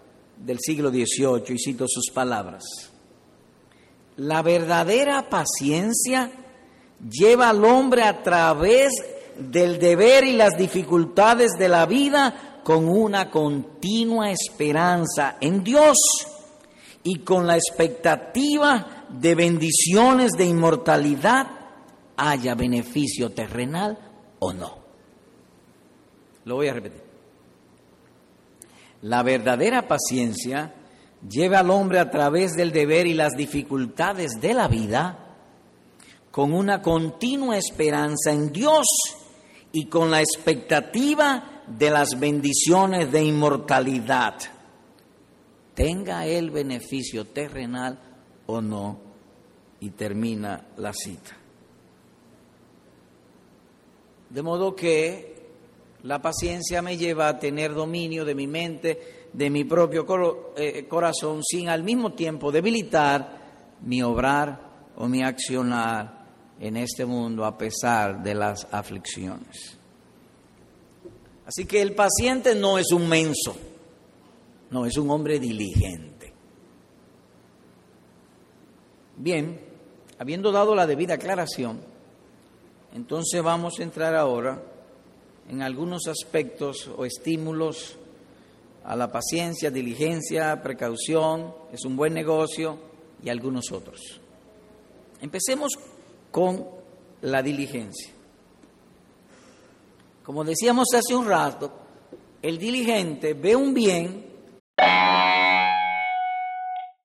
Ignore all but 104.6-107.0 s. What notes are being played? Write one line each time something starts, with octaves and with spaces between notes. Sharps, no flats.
F#5 G#5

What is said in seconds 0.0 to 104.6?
del siglo XVIII, y cito sus palabras, la verdadera paciencia lleva al hombre a través del deber y las dificultades de la vida con una continua esperanza en Dios y con la expectativa de bendiciones de inmortalidad, haya beneficio terrenal o no. Lo voy a repetir. La verdadera paciencia lleva al hombre a través del deber y las dificultades de la vida con una continua esperanza en Dios y con la expectativa de las bendiciones de inmortalidad, tenga el beneficio terrenal o no, y termina la cita. De modo que la paciencia me lleva a tener dominio de mi mente, de mi propio eh, corazón, sin al mismo tiempo debilitar mi obrar o mi accionar en este mundo a pesar de las aflicciones. Así que el paciente no es un menso, no, es un hombre diligente. Bien, habiendo dado la debida aclaración, entonces vamos a entrar ahora en algunos aspectos o estímulos a la paciencia, diligencia, precaución, es un buen negocio y algunos otros. Empecemos con la diligencia. Como decíamos hace un rato, el diligente ve un bien